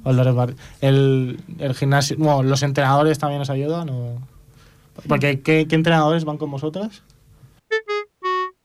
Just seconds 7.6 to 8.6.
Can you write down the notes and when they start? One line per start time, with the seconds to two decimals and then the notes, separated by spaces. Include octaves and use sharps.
7.71 A4
7.89 G#4
8.24 F#4